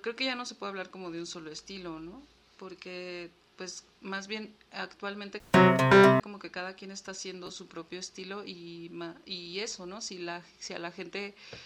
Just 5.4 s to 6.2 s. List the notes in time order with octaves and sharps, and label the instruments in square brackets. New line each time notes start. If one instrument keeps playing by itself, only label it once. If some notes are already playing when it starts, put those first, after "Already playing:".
[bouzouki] C3 [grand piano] F#3
[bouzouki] C3
[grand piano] G3
[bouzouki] C3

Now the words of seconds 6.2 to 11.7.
como que cada quien está haciendo su propio estilo y, y eso, ¿no? Si, si a la gente